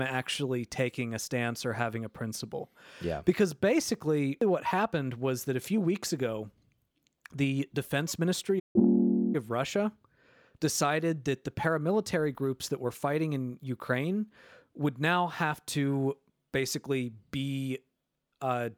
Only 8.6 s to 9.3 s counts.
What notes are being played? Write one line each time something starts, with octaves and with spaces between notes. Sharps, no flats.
G3 A#3 C#4 F4